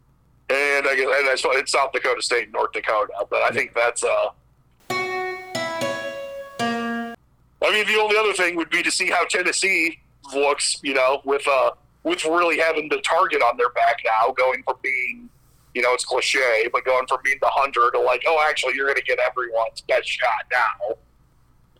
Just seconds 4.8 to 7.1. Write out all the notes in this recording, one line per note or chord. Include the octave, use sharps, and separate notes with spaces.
F#4
E4
C#5
A#3